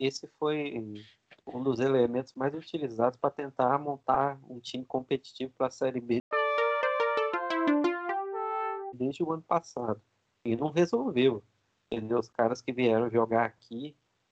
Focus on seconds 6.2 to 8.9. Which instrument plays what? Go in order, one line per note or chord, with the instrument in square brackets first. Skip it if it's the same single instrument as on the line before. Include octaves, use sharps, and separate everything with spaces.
[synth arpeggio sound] A4 [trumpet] D5
[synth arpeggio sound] A#4
[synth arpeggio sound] C5 [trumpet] D5
[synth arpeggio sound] A#4
A4
[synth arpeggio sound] F4 [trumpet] C5
[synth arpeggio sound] E4
D4
F4
G4
[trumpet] A4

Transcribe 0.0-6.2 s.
Esse foi um dos elementos mais utilizados para tentar montar um time competitivo para a Série B